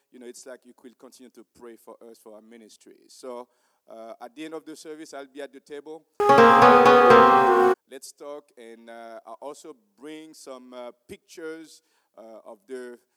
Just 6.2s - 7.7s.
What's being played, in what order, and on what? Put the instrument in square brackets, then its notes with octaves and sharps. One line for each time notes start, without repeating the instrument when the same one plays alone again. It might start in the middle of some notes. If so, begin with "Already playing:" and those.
Already playing: [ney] G#4
[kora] C#4
A#3 C4
B3 C#4
B3 C#4
[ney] F#4
[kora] A#3 C4 [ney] G4
[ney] F#4